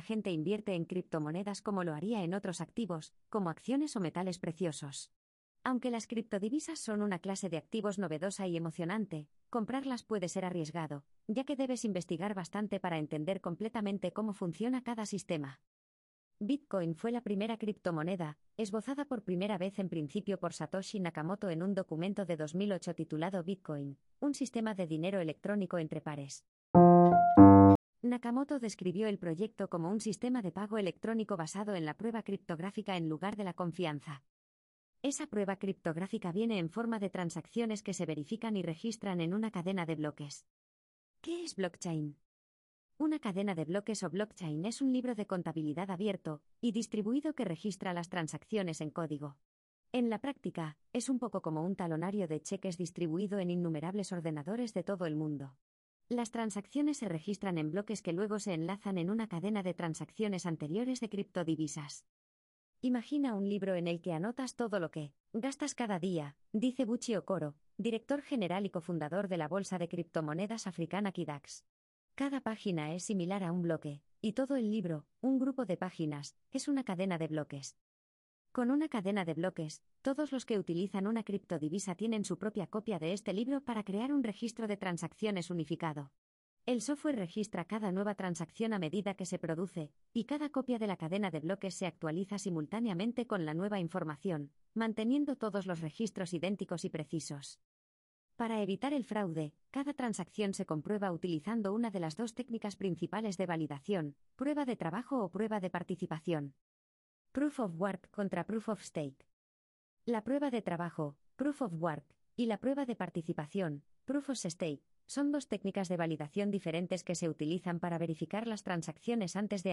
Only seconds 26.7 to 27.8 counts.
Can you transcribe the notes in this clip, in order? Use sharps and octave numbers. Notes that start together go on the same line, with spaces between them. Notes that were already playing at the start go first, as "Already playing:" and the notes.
F3
F5
G2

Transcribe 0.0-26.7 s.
gente invierte en criptomonedas como lo haría en otros activos, como acciones o metales preciosos. Aunque las criptodivisas son una clase de activos novedosa y emocionante, comprarlas puede ser arriesgado, ya que debes investigar bastante para entender completamente cómo funciona cada sistema. Bitcoin fue la primera criptomoneda, esbozada por primera vez en principio por Satoshi Nakamoto en un documento de 2008 titulado Bitcoin, un sistema de dinero electrónico entre pares.